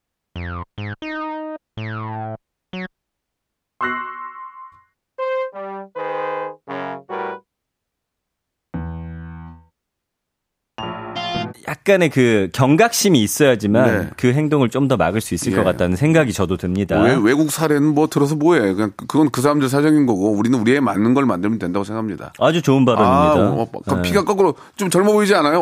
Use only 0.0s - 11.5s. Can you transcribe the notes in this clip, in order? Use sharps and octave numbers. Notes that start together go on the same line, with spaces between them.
F2
G#2
D#4
A2
F#3
C6 C#6 E6 F#6 A#6 C7
C5
G3
D#3 G#4 B4 C5
F#2 C#3
A2 G3 F#4 A#4 B4
E2
A#1 A2 F7
F4
G#2 B2 E3 A3